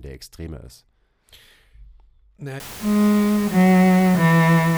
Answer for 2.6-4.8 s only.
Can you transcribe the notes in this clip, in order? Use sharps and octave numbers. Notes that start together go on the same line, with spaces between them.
G#3
F#3
E3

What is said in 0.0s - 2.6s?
der Extreme ist. Naja,